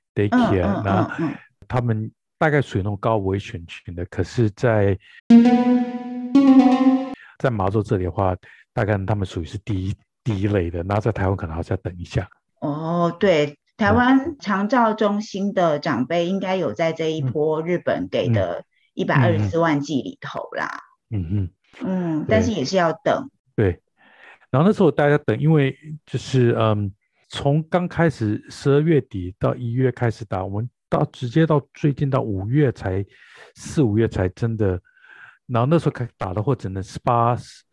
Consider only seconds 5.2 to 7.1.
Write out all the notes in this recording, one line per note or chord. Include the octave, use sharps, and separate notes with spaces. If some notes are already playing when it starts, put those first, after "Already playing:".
A#3
B3
C#4
C4
B3
C4